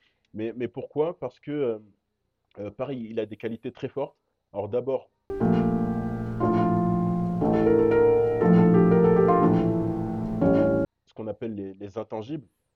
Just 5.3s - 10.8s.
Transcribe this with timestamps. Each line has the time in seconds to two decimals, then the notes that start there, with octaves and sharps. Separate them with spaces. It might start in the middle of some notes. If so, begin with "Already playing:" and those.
Already playing: G4
5.40 A#1 A#2 A3
6.40 A#1 A2 F3 F4
6.58 F4
7.41 A1 A2 E3 A3 A4
7.53 A4
7.66 A#4
7.79 A4
7.91 A#4
8.41 A#1 A2 F3 A4
8.58 A4
8.74 G4
8.91 A#4
9.04 A4
9.16 G4
9.28 F4
9.41 A#1 A2 E3 A3
10.41 A1 A2 G3 C#4
10.59 C#4